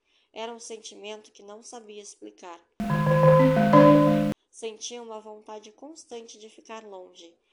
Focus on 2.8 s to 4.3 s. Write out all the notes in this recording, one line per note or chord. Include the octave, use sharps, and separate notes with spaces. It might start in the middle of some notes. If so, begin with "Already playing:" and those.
Already playing: G#3
D#3
D#3
D#3
C4
G#3
D#3 D4 D5
D#3
G#3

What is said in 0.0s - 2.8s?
Era um sentimento que não sabia explicar,